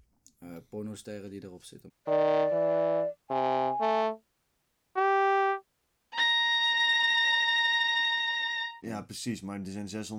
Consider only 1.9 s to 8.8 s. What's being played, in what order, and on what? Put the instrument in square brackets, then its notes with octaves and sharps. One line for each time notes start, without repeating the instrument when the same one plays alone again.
[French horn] D#3 [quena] D5
[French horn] E3
[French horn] C3 [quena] G#5
[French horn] A3
[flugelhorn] G4
[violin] A#5 A#6